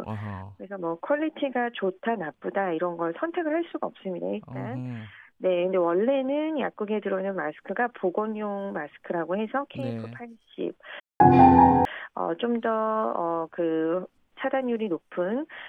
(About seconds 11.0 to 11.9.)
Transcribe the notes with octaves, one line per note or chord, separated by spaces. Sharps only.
F2 C3 F3 F#5 G#5
G5 A5
G#5 A#5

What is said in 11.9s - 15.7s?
어, 좀 더, 어, 그, 차단율이 높은